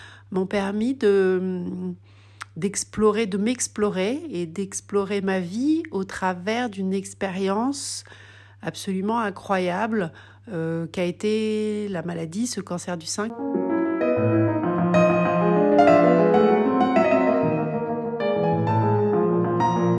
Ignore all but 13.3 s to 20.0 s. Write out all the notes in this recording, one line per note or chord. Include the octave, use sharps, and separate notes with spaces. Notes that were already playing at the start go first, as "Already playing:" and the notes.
Already playing: A#3
C#4
F#3
E4
E4
B3 D#5
A2
E4
D#4
F3
F3
F3 D#5
F3
F3
G#3
D4
D4
F5
F3 E5
B3
G#3
A3 F#5
F#3
C4
F#3 F#5
F#3 E5
D#5
C4 E5
A#3 D#5
D#3
A#3
A#3
A#3
A#3
G#3 D5
E3
G#5
A2
A2 A5
G#3
G#3
F3
A#2
F3
F3 A#5
A#2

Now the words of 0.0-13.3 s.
m'ont permis de d'explorer, de m'explorer et d'explorer ma vie au travers d'une expérience absolument incroyable euh, qu'a été la maladie, ce cancer du sein